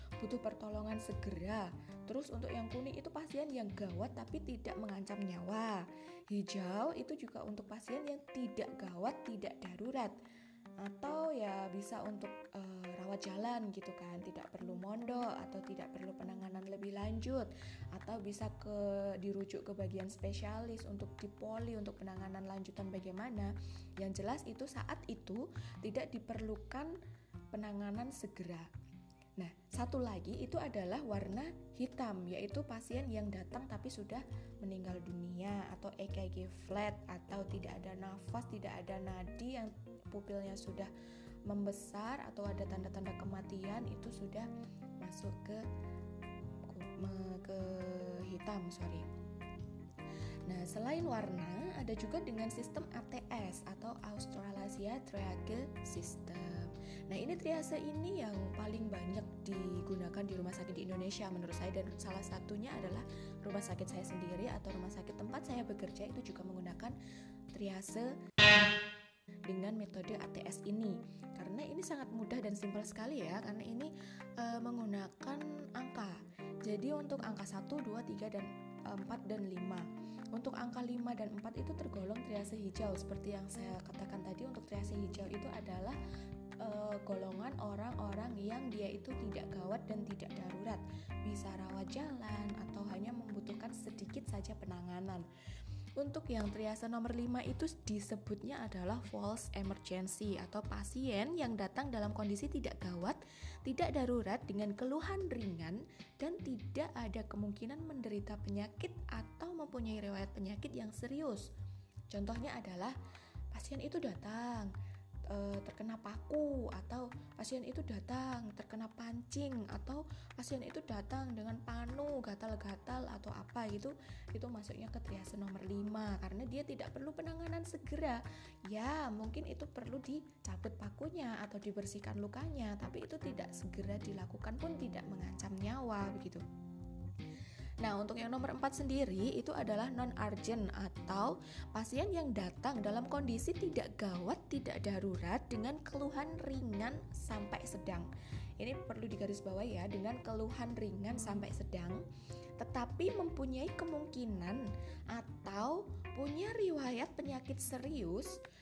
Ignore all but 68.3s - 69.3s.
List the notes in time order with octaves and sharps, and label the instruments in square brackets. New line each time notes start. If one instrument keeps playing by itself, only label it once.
[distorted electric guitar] G#3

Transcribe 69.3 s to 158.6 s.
dengan metode ATS ini. Karena ini sangat mudah dan simpel sekali ya, karena ini uh, menggunakan angka. Jadi untuk angka 1, 2, 3 dan 4 dan 5. Untuk angka 5 dan 4 itu tergolong triase hijau seperti yang saya katakan tadi untuk triase hijau itu adalah uh, golongan orang-orang yang dia itu tidak gawat dan tidak darurat, bisa rawat jalan atau hanya membutuhkan sedikit saja penanganan. Untuk yang triase nomor 5 itu disebutnya adalah false emergency atau pasien yang datang dalam kondisi tidak gawat, tidak darurat dengan keluhan ringan dan tidak ada kemungkinan menderita penyakit atau mempunyai riwayat penyakit yang serius. Contohnya adalah pasien itu datang e, terkena paku atau pasien itu datang terkena pancing atau pasien itu datang dengan panu gatal-gatal atau apa gitu itu masuknya ke triase nomor 5 karena dia tidak perlu penanganan segera. Ya mungkin itu perlu dicabut pakunya atau dibersihkan lukanya tapi itu tidak segera dilakukan pun tidak mengancam nyawa begitu Nah, untuk yang nomor 4 sendiri itu adalah non-urgent atau pasien yang datang dalam kondisi tidak gawat, tidak darurat dengan keluhan ringan sampai sedang. Ini perlu digarisbawahi ya, dengan keluhan ringan sampai sedang, tetapi mempunyai kemungkinan atau punya riwayat penyakit serius